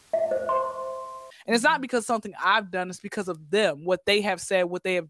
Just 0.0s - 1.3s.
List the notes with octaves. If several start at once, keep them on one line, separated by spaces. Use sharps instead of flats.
E5
C5
C6